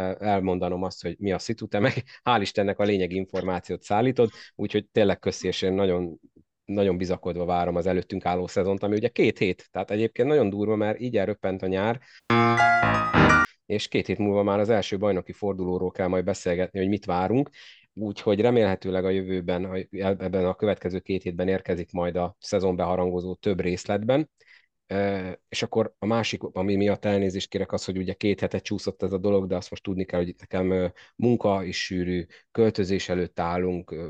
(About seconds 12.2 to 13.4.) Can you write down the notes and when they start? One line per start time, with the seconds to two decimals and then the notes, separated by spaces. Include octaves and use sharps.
12.30 A#2
12.57 F5 G#5 F6 B6
12.83 A1
12.94 D#6
13.14 A1 E2 D#3 G3
13.29 D6 F6 F#6 A#6 D7